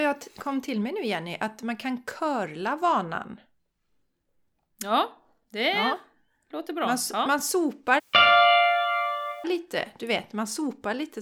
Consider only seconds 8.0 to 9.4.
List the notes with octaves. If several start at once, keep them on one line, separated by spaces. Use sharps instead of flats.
D5 F5